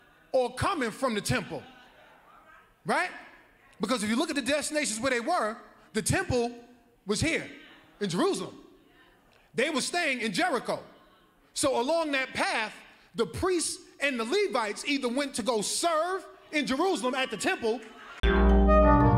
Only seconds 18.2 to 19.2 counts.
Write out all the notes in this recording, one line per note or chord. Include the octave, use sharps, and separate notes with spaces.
A#1 G3 F4 G4
A#4
G5
D#5
B2 F#3 D4
F2 A2 A#3 A6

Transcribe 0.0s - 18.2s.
or coming from the temple. Right? Because if you look at the destinations where they were, the temple was here in Jerusalem. They were staying in Jericho. So along that path, the priests and the Levites either went to go serve in Jerusalem at the temple